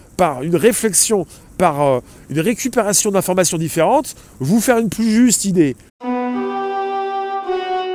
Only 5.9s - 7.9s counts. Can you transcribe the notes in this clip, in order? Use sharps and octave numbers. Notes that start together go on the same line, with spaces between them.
B3
G4
F#4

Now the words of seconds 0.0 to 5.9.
par une réflexion, par euh, une récupération d'informations différentes, vous faire une plus juste idée.